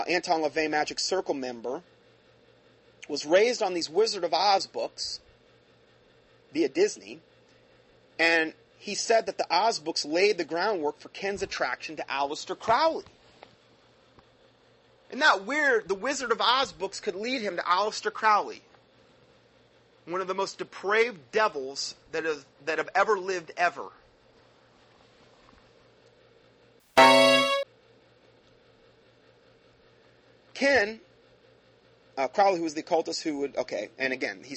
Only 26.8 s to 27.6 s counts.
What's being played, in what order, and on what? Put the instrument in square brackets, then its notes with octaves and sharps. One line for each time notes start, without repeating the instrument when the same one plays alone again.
[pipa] C3 [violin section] C#5 [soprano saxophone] E5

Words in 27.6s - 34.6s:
Ken uh, Crowley, who was the occultist who would, okay, and again, he